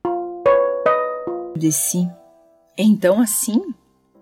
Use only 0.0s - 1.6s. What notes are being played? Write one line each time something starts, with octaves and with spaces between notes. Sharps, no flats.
F4
B4 C#5
B4 D#5
F4